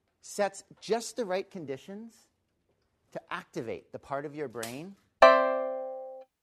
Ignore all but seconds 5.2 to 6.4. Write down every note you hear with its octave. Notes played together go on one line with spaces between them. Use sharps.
C4 C5 D5 E5